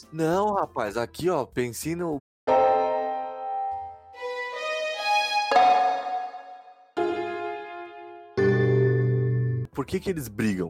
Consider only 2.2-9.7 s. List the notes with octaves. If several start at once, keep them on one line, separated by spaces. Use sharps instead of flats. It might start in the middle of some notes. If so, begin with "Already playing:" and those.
A4 C5 D#5 G5 A#5
B4
D#5
G#5
C#5 F#5
F4 G#4
G2 B2 G4 A4 A6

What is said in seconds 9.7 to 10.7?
Por que que eles brigam?